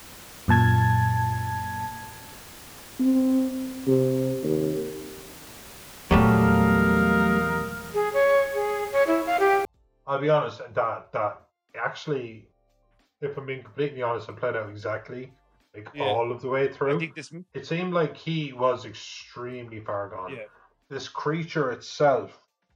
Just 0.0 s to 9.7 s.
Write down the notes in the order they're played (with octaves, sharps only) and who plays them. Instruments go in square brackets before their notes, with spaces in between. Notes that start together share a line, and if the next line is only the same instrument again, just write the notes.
[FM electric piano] F#2 A#2 A5 G#6
[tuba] C4
C3
D#2
[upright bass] E2 A#2 [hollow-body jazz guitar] F#3 G3 A3 [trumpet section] D#4 A#4 F5
[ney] G#4
C#5
G#4
C#5
E4
F5
G4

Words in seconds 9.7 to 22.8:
I'll be honest that that actually, if I'm being completely honest, it played out exactly like Yeah. all of the way through. this, It seemed like he was extremely far gone. yeah, This creature itself